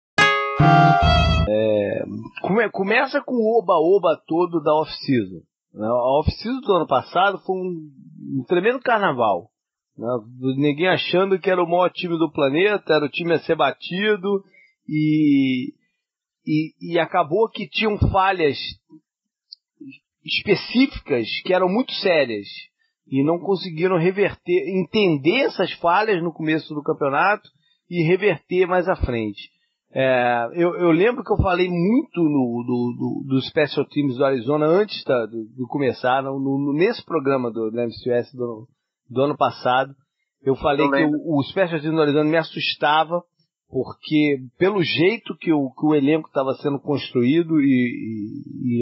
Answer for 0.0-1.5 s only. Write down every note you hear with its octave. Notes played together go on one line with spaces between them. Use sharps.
G#4 C#5
D3 E3 G4 F5
A1 D#2 E5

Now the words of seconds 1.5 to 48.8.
É, come, começa com o oba-oba todo da off-season. Né? A off-season do ano passado foi um, um tremendo carnaval. Né? Ninguém achando que era o maior time do planeta, era o time a ser batido e, e, e acabou que tinham falhas específicas que eram muito sérias e não conseguiram reverter, entender essas falhas no começo do campeonato e reverter mais à frente. É, eu, eu, lembro que eu falei muito no, do, do, do Special Teams do Arizona antes da, do, começar, no, no, nesse programa do, do MCS do, do ano passado. Eu falei eu que o, o Special Teams do Arizona me assustava, porque pelo jeito que o, que o elenco estava sendo construído e, e,